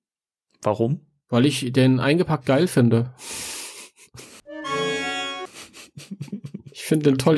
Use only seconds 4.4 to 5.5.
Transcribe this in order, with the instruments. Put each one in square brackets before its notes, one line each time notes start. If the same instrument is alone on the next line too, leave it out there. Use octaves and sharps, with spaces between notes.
[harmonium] D#4 D5
[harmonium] F2 D3 [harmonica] C#4 C#6
[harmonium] F#4 F#5